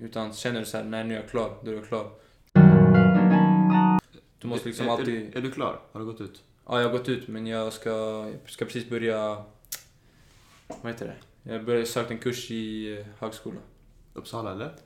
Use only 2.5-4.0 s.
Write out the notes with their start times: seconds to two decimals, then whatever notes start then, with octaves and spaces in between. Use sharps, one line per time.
2.55 F#2 D#3 F#3 G3 F#4 A6
2.70 A#2 B3
2.94 B4 F5
3.14 F#3 A#3 D4 D#4
3.30 C#4 D#4 G#5 A5 B5
3.70 F#5 A5 A#5 D#6